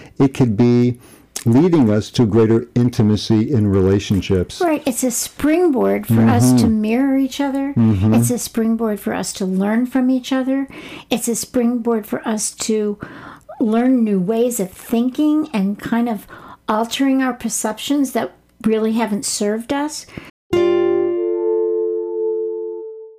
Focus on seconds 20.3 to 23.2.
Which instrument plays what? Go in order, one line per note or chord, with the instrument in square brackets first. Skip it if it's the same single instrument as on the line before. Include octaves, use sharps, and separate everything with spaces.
[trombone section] G2 G4 [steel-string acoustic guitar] F4 D5
[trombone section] A4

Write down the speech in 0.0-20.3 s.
it could be leading us to greater intimacy in relationships. Right. It's a springboard for us to mm-hmm. mirror each other. Mm-hmm. It's a springboard for us to learn from each other. It's a springboard for us to learn new ways of thinking and kind of altering our perceptions that really haven't served us.